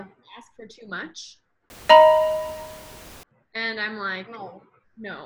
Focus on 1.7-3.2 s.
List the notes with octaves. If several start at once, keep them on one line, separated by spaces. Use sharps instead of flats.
D#5 A#5 B5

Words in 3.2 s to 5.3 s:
and I'm like, No. no.